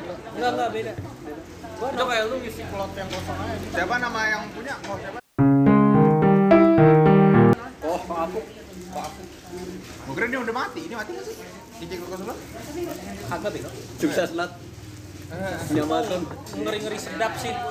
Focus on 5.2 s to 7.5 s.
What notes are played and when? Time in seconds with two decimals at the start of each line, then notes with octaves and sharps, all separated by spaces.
5.39 C#3
5.66 G#3
5.94 D#3
6.22 G3
6.51 E4
6.78 D#3
7.06 G3
7.34 A#2